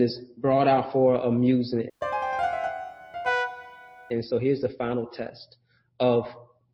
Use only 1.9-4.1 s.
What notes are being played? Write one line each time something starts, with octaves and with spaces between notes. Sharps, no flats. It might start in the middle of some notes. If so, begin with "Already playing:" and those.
C5 D5
G#5
G5
G5
F5
F#5
E5
F#5
F5
B4 F#5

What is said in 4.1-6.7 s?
And so here's the final test of